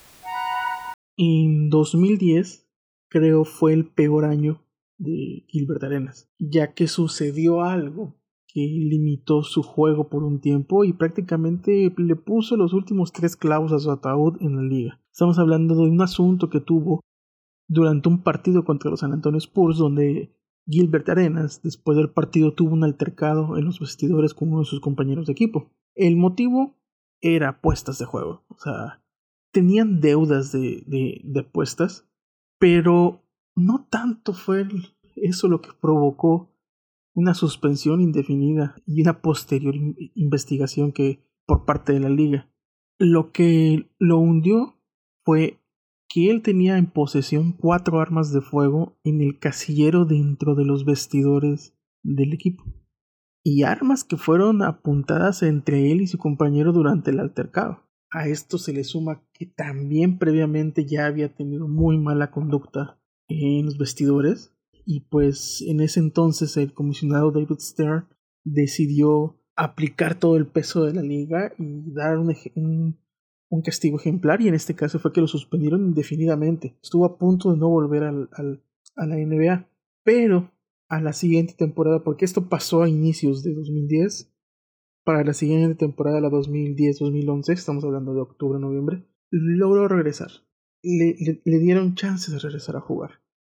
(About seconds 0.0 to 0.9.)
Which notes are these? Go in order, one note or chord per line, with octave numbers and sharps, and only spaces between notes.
F#5 A#5 B5 F#6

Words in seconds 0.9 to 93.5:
En 2010 creo fue el peor año de Gilbert Arenas, ya que sucedió algo que limitó su juego por un tiempo y prácticamente le puso los últimos tres clavos a su ataúd en la liga. Estamos hablando de un asunto que tuvo durante un partido contra los San Antonio Spurs donde Gilbert Arenas después del partido tuvo un altercado en los vestidores con uno de sus compañeros de equipo. El motivo era apuestas de juego, o sea, tenían deudas de, de, de apuestas, pero no tanto fue eso lo que provocó una suspensión indefinida y una posterior investigación que por parte de la liga. Lo que lo hundió fue que él tenía en posesión cuatro armas de fuego en el casillero dentro de los vestidores del equipo. Y armas que fueron apuntadas entre él y su compañero durante el altercado. A esto se le suma que también previamente ya había tenido muy mala conducta en los vestidores y pues en ese entonces el comisionado David Stern decidió aplicar todo el peso de la liga y dar un, un, castigo ejemplar y en este caso fue que lo suspendieron indefinidamente. Estuvo a punto de no volver al, al, a la NBA, pero a la siguiente temporada, porque esto pasó a inicios de 2010, para la siguiente temporada, la 2010-2011, estamos hablando de octubre-noviembre, logró regresar. Le, le, le dieron chance de regresar a jugar.